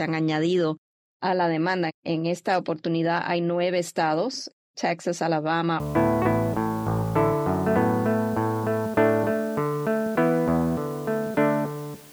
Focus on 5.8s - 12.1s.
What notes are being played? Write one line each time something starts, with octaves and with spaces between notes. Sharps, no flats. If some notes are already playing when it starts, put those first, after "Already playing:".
Already playing: D2 D3
A2 B3 E4
F#4
A1 B3 E4
A2
A1
D3 E4 A4
F#2
A3
A2 B3
A3
A2
A3
A2 A3 D4
A3
D3
A3
E3 B3 E4
E2
D3
A3
D3 A3 D4